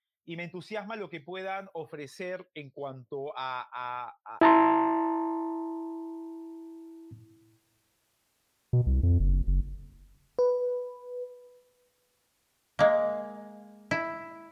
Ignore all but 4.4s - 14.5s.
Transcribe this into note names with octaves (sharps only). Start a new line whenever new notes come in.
E4 A5 A#5 C6
B2
C2
F2
F#1
F#1
B4
G#3 A#3
E4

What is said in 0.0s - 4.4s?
y me entusiasma lo que puedan ofrecer en cuanto a,